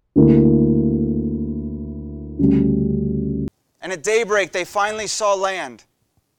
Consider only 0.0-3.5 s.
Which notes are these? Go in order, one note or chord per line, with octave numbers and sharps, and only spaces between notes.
D2 D3 A#3 E4
D2 C#3 G3 C#4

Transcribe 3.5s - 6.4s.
And at daybreak, they finally saw land.